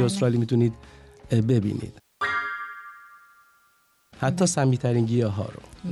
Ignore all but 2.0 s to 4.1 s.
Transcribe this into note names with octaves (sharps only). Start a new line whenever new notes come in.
D6 F6 G6 G#6 A#6 C7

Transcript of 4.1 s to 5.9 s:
حتی سمی ترین گیاه ها رو